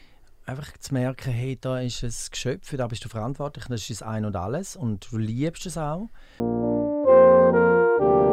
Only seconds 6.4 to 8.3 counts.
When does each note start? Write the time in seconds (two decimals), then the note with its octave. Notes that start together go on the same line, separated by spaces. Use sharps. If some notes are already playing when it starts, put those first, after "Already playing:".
Already playing: A#1 A#2 A#3
6.60 D4
7.06 F2 F3 A#3 G4 C5
7.52 F4 A#4
7.99 D2 C3 F3 A#3 D4 G4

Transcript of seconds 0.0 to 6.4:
Einfach zu merken, hey, da ist ein Geschöpf, da bist du verantwortlich, das ist das Ein und Alles und du liebst es auch